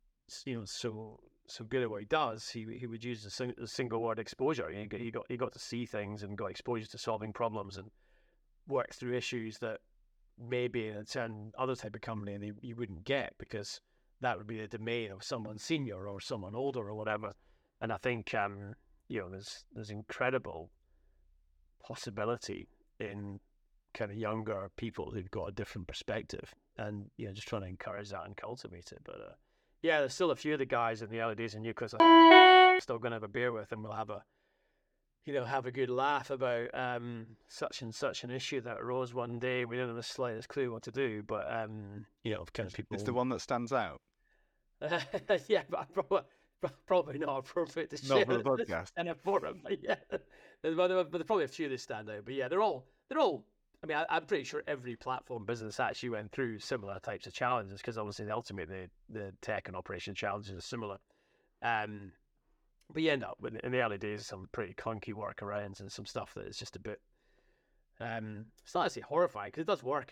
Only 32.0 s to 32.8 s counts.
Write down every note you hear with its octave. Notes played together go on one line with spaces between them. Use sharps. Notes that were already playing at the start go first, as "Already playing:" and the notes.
Already playing: E4
F#4